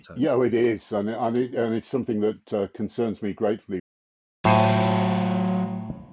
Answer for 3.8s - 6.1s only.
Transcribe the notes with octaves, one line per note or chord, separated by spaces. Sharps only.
A2 F#3 F4 C5 G#5